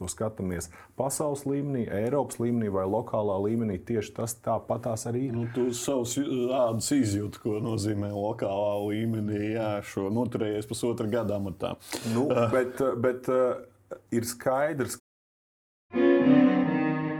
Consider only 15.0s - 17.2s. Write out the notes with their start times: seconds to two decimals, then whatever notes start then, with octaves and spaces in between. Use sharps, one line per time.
15.92 B3 C#4 F4
16.21 D3 F#3 B3 C4
16.63 D#3